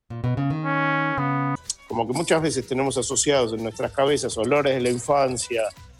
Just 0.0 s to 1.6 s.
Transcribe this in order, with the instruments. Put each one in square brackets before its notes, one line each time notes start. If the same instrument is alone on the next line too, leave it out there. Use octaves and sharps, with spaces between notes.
[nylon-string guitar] A#2
B2
C#3
D#3
[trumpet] C#4
[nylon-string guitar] C#3 [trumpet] B3